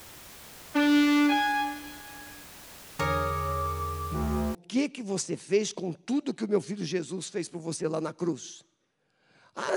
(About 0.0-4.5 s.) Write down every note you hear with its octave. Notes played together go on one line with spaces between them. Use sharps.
D4
G#5
E2 D3 G#4 A#4 C#5 D6
D2 D#3 F#4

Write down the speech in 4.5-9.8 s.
que que você fez com tudo que o meu filho Jesus fez por você lá na cruz? Ah,